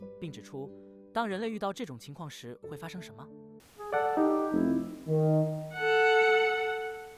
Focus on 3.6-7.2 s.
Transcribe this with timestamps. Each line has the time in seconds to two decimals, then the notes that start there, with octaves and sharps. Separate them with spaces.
3.78 G#4
3.93 A4 D5 F#5
4.17 D#4 G4
4.52 F1 E4
5.07 D#3
5.75 A4 F#5